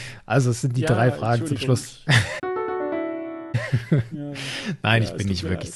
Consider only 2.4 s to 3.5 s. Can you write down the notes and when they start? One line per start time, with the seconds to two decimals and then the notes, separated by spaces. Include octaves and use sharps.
2.43 F#4
2.56 A4
2.68 F#4
2.80 D4
2.92 E4